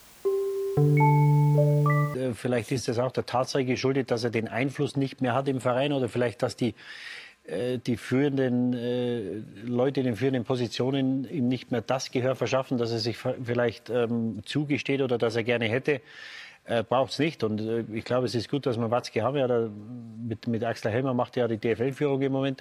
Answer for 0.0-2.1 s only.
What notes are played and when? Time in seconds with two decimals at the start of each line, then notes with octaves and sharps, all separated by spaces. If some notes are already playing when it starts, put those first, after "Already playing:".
0.25 G4
0.77 D3
0.97 A5 C#7
1.55 A4 D5
1.86 D6 B6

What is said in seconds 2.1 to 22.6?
Äh, vielleicht ist das auch der Tatsache geschuldet, dass er den Einfluss nicht mehr hat im Verein oder vielleicht, dass die äh, die führenden äh, Leute in den führenden Positionen ihm nicht mehr das Gehör verschaffen, dass er sich vielleicht ähm, zugesteht oder dass er gerne hätte äh, braucht es nicht. Und äh, ich glaube, es ist gut, dass wir Watzke haben. Ja, da, mit, mit Axel Helmer macht ja die DFL-Führung im Moment.